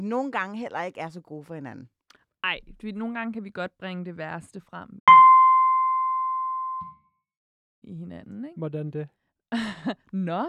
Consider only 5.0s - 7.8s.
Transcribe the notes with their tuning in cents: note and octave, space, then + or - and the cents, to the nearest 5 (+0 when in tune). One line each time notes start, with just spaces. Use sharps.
C6 -10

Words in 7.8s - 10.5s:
i hinanden, ikke? Hvordan det? Nå,